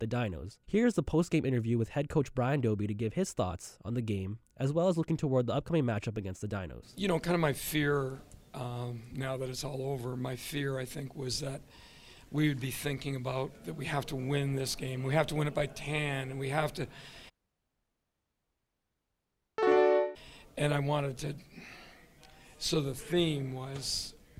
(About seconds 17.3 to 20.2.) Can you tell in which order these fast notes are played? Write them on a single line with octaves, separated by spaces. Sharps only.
A4 F#4 D4 D5